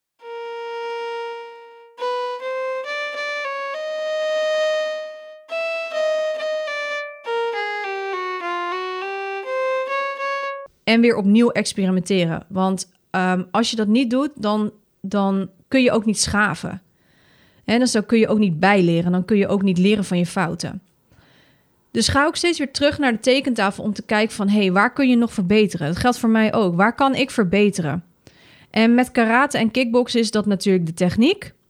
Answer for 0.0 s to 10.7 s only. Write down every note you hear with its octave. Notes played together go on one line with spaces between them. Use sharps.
A#4
B4
C5
D5
D5
C#5
D#5
E5
D#5
D#5
D5
A#4
G#4
G4
F#4
F4
F#4
G4
C5
C#5
C#5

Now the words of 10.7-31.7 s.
en weer opnieuw experimenteren. Want um, als je dat niet doet, dan, dan kun je ook niet schaven. En dus dan kun je ook niet bijleren. Dan kun je ook niet leren van je fouten. Dus ga ook steeds weer terug naar de tekentafel om te kijken van... hé, hey, waar kun je nog verbeteren? Dat geldt voor mij ook. Waar kan ik verbeteren? En met karate en kickboksen is dat natuurlijk de techniek.